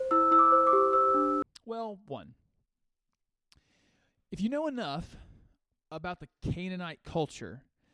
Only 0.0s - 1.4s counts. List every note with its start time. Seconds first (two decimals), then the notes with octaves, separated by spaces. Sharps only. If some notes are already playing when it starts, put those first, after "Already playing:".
Already playing: C5
0.11 E4 E6
0.32 E4 E6
0.39 D6
0.52 C5
0.67 D6
0.73 G4
0.93 C5 E6
1.14 D4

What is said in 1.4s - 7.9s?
Well, one, if you know enough about the Canaanite culture,